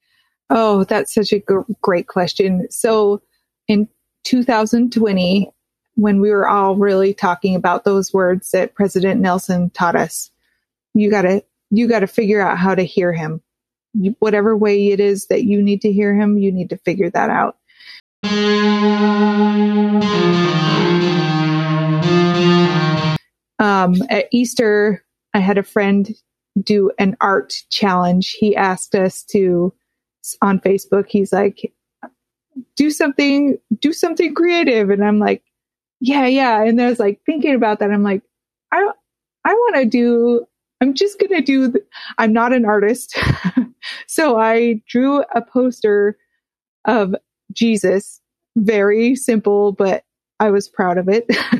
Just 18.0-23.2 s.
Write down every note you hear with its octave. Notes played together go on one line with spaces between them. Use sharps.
G#3
G#3
F3
F3
D#3
G#3
F3
F3
D#3
F3
F3
D#3
D#3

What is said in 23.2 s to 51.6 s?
Um, at Easter, I had a friend do an art challenge. He asked us to, on Facebook, he's like, do something, do something creative. And I'm like, yeah, yeah. And I was like thinking about that. I'm like, I, I want to do, I'm just going to do, I'm not an artist. so I drew a poster of Jesus, very simple, but I was proud of it.